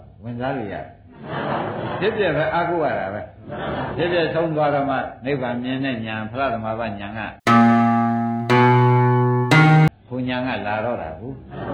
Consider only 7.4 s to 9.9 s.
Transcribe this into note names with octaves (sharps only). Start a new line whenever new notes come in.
A#2
B2
D#3